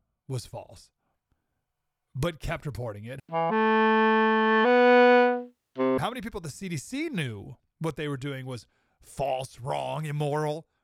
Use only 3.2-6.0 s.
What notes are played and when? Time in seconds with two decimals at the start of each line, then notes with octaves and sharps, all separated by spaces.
3.31 E3
3.50 A3
4.65 B3
5.78 C3